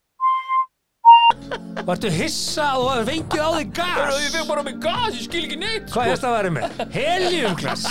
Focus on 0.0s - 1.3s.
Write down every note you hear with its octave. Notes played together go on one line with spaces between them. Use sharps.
C6
A#5